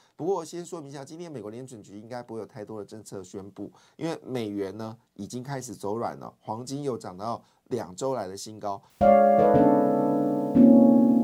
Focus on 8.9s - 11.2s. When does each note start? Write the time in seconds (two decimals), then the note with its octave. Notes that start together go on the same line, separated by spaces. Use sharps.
9.01 G#3 C#5 D5 F5
9.38 D#4 A4 B4 D#5
9.54 D3 B3 C#4 D4 A4
10.55 A#3 C4 C#4 D#4 F4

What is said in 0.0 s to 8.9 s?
不过先说明一下，今天美国联准局应该不会有太多的政策宣布，因为美元呢已经开始走软了，黄金又涨到两周来的新高。